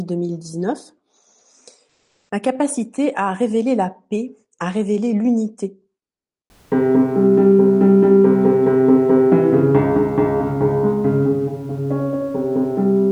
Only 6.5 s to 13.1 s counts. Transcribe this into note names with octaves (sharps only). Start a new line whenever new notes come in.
C3
C3
G3
G3
C3
G3
G3
C3
C3
C3
C3
C3
E3
C#3
C#2
C#2
C#2
C#3
C#2
G#3
C#3
C#3
C#3
C#3
C#4
C#4
C3
C3
G3